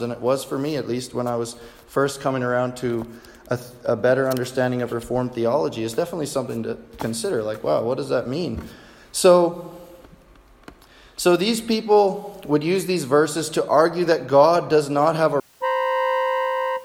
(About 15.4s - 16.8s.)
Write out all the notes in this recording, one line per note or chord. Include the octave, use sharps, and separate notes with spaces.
C5 A#5 B5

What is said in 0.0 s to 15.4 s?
And it was for me, at least, when I was first coming around to a, a better understanding of Reformed theology. It's definitely something to consider. Like, wow, what does that mean? So, so these people would use these verses to argue that God does not have a